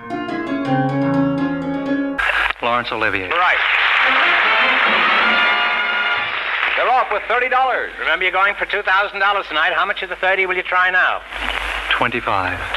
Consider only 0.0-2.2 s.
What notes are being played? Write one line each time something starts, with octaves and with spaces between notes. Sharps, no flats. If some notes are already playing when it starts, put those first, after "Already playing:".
Already playing: A#2
F4
G#3 E4
C#4
C#3 C4
C#4
E2
C#4
F3 C#4
C#4
G#3
C#4